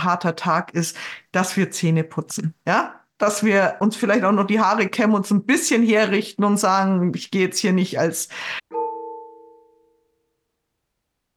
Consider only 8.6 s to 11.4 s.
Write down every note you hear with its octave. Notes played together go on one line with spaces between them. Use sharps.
E4 A4 A#4 A5